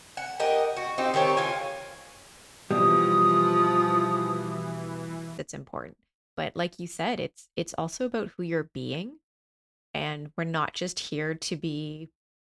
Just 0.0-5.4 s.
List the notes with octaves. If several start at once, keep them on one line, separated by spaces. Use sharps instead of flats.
F#5
G4 A#4 D#5 F#5
F#4
C4 D#4 F4 G4
D#3 C4 G4 C#5
E3 F4 G#5
B2 E3 F3 G3 D#6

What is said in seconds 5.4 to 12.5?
it's important. But like you said, it's it's also about who you're being. And we're not just here to be